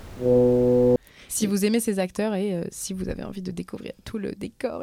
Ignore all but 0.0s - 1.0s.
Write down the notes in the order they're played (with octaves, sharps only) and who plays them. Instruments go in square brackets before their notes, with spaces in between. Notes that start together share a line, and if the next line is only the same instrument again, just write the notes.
[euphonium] B2